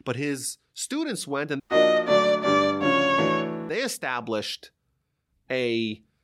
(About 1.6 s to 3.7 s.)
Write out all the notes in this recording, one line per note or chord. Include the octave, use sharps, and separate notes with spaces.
F3 A#3 D4 F#4 D#5
D3 F#3 A3 D4 F#4 D5
G2 D3 G3 D5
D2 C#3 F3 C#5
E3 A3 D4 F#4